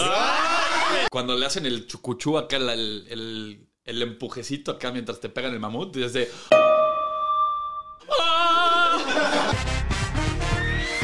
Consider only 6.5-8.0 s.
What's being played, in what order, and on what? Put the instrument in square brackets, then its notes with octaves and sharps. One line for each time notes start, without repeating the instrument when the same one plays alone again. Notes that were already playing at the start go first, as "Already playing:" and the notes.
[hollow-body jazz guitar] D#5 [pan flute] D6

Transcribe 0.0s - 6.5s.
Ah. Cuando le hacen el chucuchú acá, el, el- el empujecito acá mientras te pegan el mamut, desde.